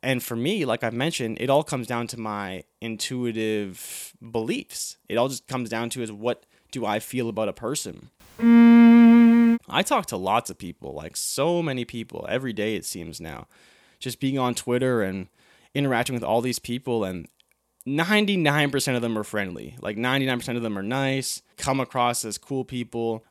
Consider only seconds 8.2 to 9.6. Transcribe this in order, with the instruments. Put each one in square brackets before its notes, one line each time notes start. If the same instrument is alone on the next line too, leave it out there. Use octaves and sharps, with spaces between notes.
[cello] A#3